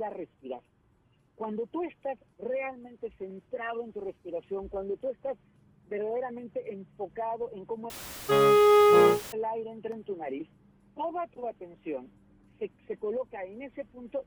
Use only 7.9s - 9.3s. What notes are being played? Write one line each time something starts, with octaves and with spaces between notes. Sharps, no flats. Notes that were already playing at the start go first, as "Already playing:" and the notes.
C#3 G#3 G#4
A#2 F3 G#3